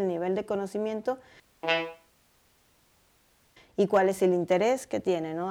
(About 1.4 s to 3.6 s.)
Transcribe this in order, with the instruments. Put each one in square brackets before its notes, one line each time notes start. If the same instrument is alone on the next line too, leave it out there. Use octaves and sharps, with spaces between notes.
[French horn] E3